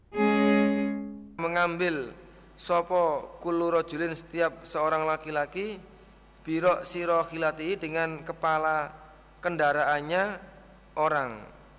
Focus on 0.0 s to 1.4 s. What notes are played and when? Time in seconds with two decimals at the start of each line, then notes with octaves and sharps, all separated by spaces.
0.16 G#3 C#4 G#4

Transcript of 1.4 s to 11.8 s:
mengambil sopo kulu rojulin setiap seorang laki-laki birok sirohilati dengan kepala kendaraannya orang.